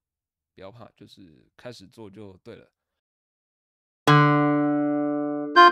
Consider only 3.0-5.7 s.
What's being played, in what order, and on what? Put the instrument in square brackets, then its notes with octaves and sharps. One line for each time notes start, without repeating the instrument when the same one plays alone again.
[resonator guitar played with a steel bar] D3
[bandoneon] F4 G6